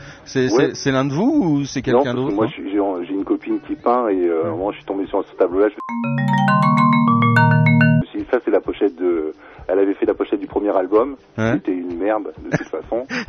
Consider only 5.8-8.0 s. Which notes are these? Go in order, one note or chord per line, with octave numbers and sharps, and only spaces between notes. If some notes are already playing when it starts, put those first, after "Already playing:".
Already playing: C6
A#3
C#3
G3
A#5
G3 G5
D#3 C6
A#3 C#6
A#3 C6
A#3
A#2
A#2
D#3 A#5
D#3
A#3
D#3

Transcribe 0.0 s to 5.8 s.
C'est, Ouais. l'un de vous ou c'est quelqu'un parce que d'autre moi j'ai une copine qui peint et euh, moi je suis tombé sur ce tableau-là, je